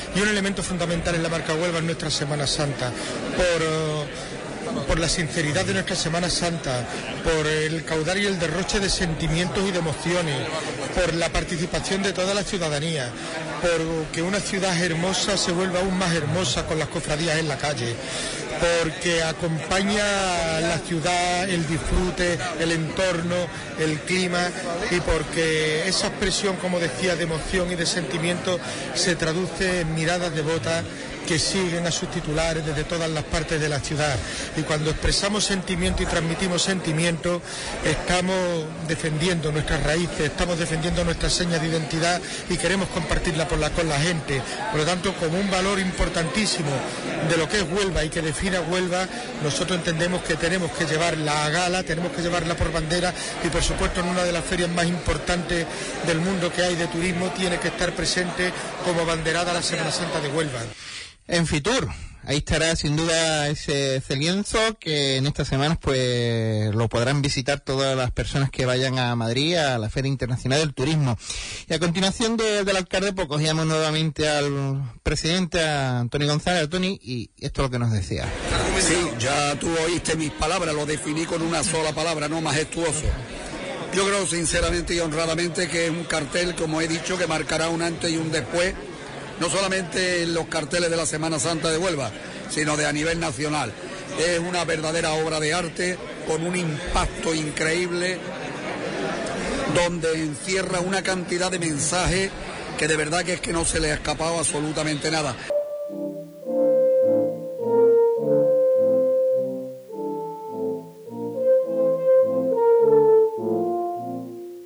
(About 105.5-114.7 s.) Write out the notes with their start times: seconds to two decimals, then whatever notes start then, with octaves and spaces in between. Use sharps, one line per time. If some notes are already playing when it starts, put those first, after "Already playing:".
Already playing: D5
105.87 E3 G3 D4
106.44 E3 A#3 D4 C5
107.02 A2 E3 A#3 D4
107.60 A#2 A3 C4 A#4
108.17 D3 F3 A3 D4 C5
108.76 A2 F3 C4
109.33 C3 G3 C4
109.91 E3 G3 D4 A4
110.49 A2 E3 G3 C4
111.07 A#2 F3 A#3 D4 A#4
111.36 C5
111.65 E3 A3 C4 C5
111.93 C5
112.22 A2 F3 C4 C5
112.51 A#4
112.80 D3 A3 D4 A4
113.38 A2 F3 A#3 F4
113.96 A#2 F3 C4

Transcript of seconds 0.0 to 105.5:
y un elemento fundamental en la marca Huelva es nuestra Semana Santa. Por por la sinceridad de nuestra Semana Santa, por el caudal y el derroche de sentimientos y de emociones, por la participación de toda la ciudadanía, por que una ciudad hermosa se vuelva aún más hermosa con las cofradías en la calle, porque acompaña la ciudad el disfrute, el entorno, el clima y porque esa expresión, como decía, de emoción y de sentimiento se traduce en miradas devotas que siguen a sus titulares desde todas las partes de la ciudad. Y cuando expresamos sentimiento y transmitimos sentimiento, estamos defendiendo nuestras raíces, estamos defendiendo nuestras señas de identidad y queremos compartirla con la, con la gente. Por lo tanto, como un valor importantísimo de lo que es Huelva y que define a Huelva, nosotros entendemos que tenemos que llevarla a gala, tenemos que llevarla por bandera y por supuesto en una de las ferias más importantes del mundo que hay de turismo tiene que estar presente como banderada la Semana Santa de Huelva en Fitur. Ahí estará sin duda ese, lienzo que en estas semanas pues lo podrán visitar todas las personas que vayan a Madrid a la Feria Internacional del Turismo. Y a continuación del alcalde pues cogíamos nuevamente al presidente Antonio González, Tony, y esto es lo que nos decía. Sí, ya tú oíste mis palabras, lo definí con una sola palabra, no majestuoso. Yo creo sinceramente y honradamente que es un cartel, como he dicho, que marcará un antes y un después no solamente en los carteles de la Semana Santa de Huelva, sino de a nivel nacional. Es una verdadera obra de arte con un impacto increíble donde encierra una cantidad de mensajes que de verdad que es que no se le ha escapado absolutamente nada.